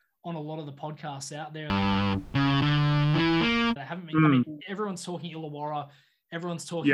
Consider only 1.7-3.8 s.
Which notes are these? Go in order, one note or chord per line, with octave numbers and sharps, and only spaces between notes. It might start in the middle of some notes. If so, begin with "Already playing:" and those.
Already playing: G2
C#3
D3
E3
A#3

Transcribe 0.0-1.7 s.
on a lot of the podcasts out there.